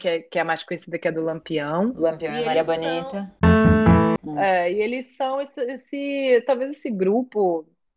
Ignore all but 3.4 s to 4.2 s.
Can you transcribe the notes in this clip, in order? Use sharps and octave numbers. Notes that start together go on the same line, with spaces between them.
F2 A3
E2 G2
F2 A2 E3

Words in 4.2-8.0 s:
São, hum. é, e eles são esse, esse, talvez esse grupo